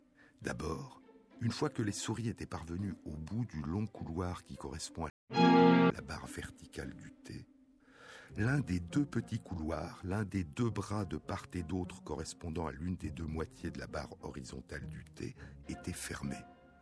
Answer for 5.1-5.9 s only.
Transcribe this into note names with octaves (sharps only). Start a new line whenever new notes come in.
C3 F3 A#3 G#5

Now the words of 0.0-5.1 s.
D'abord, une fois que les souris étaient parvenues au bout du long couloir qui correspond à